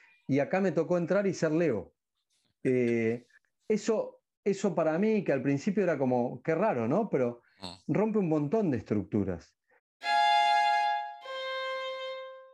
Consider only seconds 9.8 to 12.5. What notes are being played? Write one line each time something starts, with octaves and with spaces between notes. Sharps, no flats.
F5 G#5
C5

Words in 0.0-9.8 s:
y acá me tocó entrar y ser Leo. Eh, eso, eso para mí, que al principio era como, qué raro, ¿no? Pero mm. rompe un montón de estructuras.